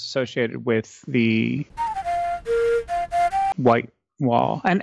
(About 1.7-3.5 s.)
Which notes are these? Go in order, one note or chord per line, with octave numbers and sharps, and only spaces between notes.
A#5
A5
G5
F5
A#4
F5
F5
G5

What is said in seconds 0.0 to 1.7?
associated with the